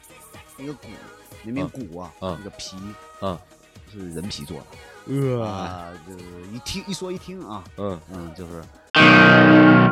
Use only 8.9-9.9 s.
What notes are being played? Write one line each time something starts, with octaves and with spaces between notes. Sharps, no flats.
B1 D#3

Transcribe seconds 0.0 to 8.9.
那个鼓那面鼓啊，那个皮。啊，是人皮做的，啊，就是一听一说一听啊，嗯嗯，就是